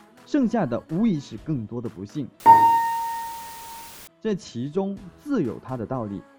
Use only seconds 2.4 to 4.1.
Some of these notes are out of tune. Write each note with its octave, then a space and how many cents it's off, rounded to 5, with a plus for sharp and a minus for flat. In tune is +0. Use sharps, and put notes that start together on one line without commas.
A#5 -25